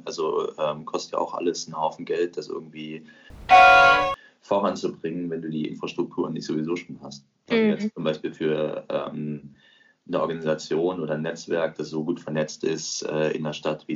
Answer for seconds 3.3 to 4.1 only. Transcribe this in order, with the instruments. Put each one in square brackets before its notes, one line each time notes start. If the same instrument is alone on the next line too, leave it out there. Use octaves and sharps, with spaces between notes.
[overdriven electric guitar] D3 B4 [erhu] C#5 [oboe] F5 [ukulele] F#5